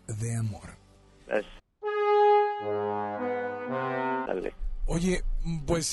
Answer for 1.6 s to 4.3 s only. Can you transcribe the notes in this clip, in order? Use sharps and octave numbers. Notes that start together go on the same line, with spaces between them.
G#4
G#2
B3
C3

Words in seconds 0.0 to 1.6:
de Amor. Gracias,